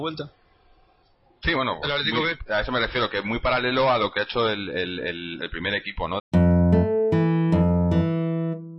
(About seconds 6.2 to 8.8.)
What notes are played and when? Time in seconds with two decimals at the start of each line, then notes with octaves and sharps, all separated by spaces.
6.33 F2
6.72 A3
7.12 E3
7.52 F2
7.91 E3